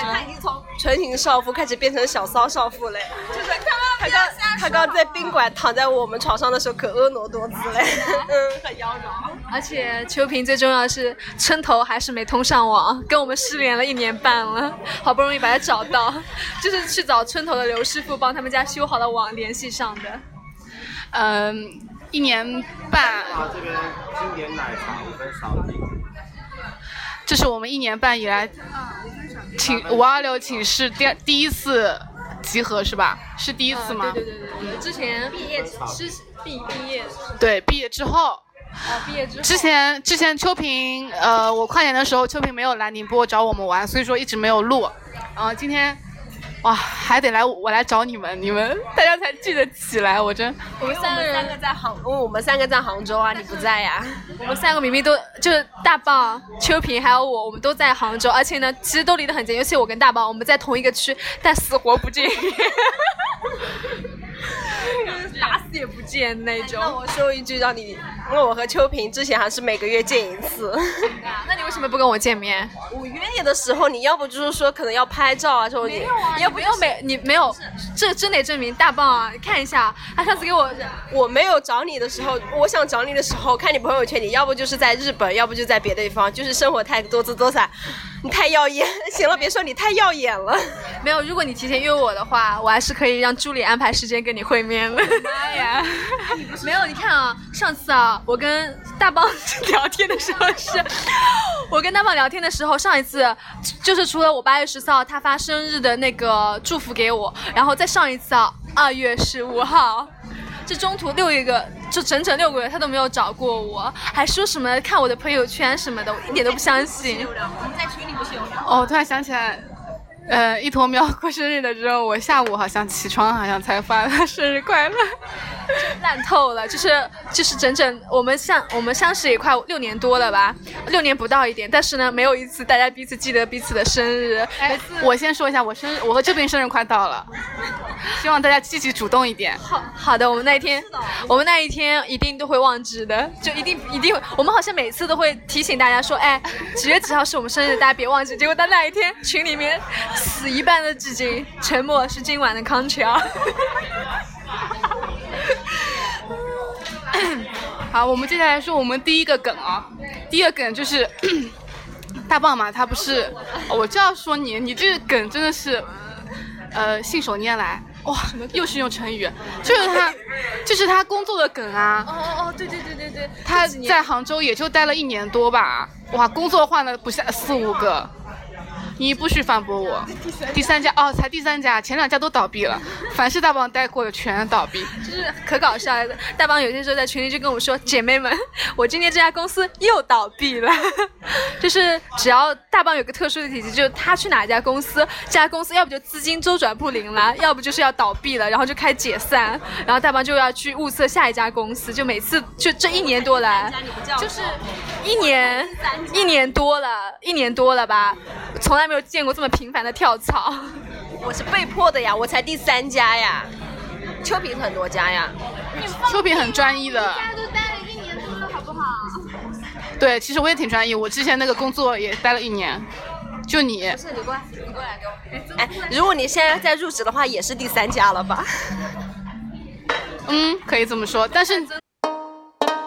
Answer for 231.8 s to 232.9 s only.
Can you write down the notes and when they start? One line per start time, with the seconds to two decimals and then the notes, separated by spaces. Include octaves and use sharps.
232.04 D#4
232.61 D4
232.67 D#4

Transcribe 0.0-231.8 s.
他已经从纯情少妇开始变成小骚少妇嘞。就是他刚他刚在宾馆躺在我们床上的时候，可婀娜多姿嘞，嗯，很妖娆。而且秋萍最重要的是村头还是没通上网，跟我们失联了一年半了，好不容易把她找到，就是去找村头的刘师傅帮他们家修好了网联系上的。嗯，一年半。这边经典奶茶五分少一。这是我们一年半以来寝五二六寝室第第一次集合是吧？是第一次吗？对对对对对，之前毕业是毕毕业对毕业之后。啊，毕业之后。之前之前秋萍呃，我跨年的时候秋萍没有来宁波找我们玩，所以说一直没有录。然后今天。哇，还得来我来找你们，你们 大家才聚得起来，我真。我们三个人在杭，因为我们三个在杭州啊，你不在呀。我们三个明明都就是大棒、秋萍还有我，我们都在杭州，而且呢，其实都离得很近，尤其我跟大棒，我们在同一个区，但死活不见。打死也不见那种。那我说一句，让你，因为我和秋萍之前还是每个月见一次。那你为什么不跟我见面？我约你的时候，你要不就是说可能要拍照啊，说没有啊，要不要没你没有，这真得证明大棒啊！看一下， 他上次给我，我没有找你的时候，我想找你的时候，看你朋友圈，你要不就是在日本，要不就在别的地方，就是生活太多姿多彩，你太耀眼。行了，别说你太耀眼了。没有，如果你提前约我的话，我还是可以让助理安排时间跟你会面的。妈呀！没有，你看啊，上次啊，我跟大棒聊天的时候是，我跟大棒聊天的时候，上一次就是除了我八月十四号他发生日的那个祝福给我，然后再上一次啊，二月十五号，这中途六一个，就整整六个月他都没有找过我，还说什么看我的朋友圈什么的，我一点都不相信。我们在群里不是有聊？哦，突然想起来。呃，一坨喵过生日的时候，我下午好像起床，好像才发了生日快乐，烂透了。就是就是整整我们相我们相识也快六年多了吧，六年不到一点，但是呢，没有一次大家彼此记得彼此的生日。哎，我先说一下，我生日，我和这边生日快到了，希望大家积极主动一点。好好的，我们那一天，我们那一天一定都会忘记的，就一定一定会。我们好像每次都会提醒大家说，哎，几月几号是我们生日，大家别忘记。结果到那一天，群里面。死一半的寂静，沉默是今晚的康桥。好，我们接下来说我们第一个梗啊，第一个梗就是大棒嘛，他不是，我就要说你，你这个梗真的是，呃，信手拈来，哇，又是用成语，就是他，就是他工作的梗啊。哦哦哦，对对对对对，他在杭州也就待了一年多吧，哇，工作换了不下四五个。你不许反驳我！第三家哦，才第三家，前两家都倒闭了。凡是大棒待过的全倒闭，就是可搞笑了。大棒有些时候在群里就跟我说：“姐妹们，我今天这家公司又倒闭了。”就是只要大棒有个特殊的体质，就是他去哪一家公司，这家公司要不就资金周转不灵了，要不就是要倒闭了，然后就开解散，然后大棒就要去物色下一家公司。就每次就这一年多来，就是一年一年多了，一年多了吧，从来。没有见过这么频繁的跳槽，我是被迫的呀，我才第三家呀，秋萍很多家呀，秋萍很专一的，大家都待了一年多了，好不好？对，其实我也挺专一，我之前那个工作也待了一年，就你。不是你过来，你过来给我。哎，如果你现在在入职的话，也是第三家了吧？嗯，可以这么说，但是